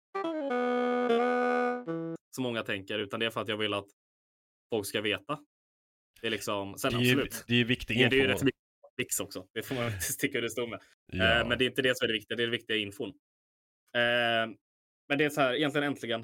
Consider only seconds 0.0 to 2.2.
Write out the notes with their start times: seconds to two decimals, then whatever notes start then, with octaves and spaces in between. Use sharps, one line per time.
0.15 G4
0.24 E4
0.32 D#4
0.41 C#4
0.50 B3
1.09 A#3
1.19 B3
1.87 E3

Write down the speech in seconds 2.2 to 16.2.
som många tänker, utan det är för att jag vill att folk ska veta. Det är liksom. Sen Det är, absolut. det är viktig Det är, det är ju info. rätt mycket klicks också. Det får man inte sticka under stol med. Ja. Eh, men det är inte det som är det viktiga. Det är det viktiga infon. Eh, men det är så här, egentligen äntligen.